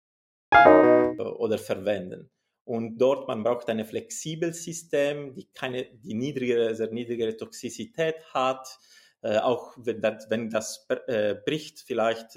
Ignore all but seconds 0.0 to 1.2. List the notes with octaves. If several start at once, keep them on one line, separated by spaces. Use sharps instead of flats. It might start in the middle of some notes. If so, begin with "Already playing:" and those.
F5 G#5
F#2 D#4
B2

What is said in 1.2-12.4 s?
oder verwenden. Und dort, man braucht ein flexibles System, die keine, die niedrigere, sehr niedrigere Toxizität hat. Äh, auch wenn das, wenn das äh, bricht, vielleicht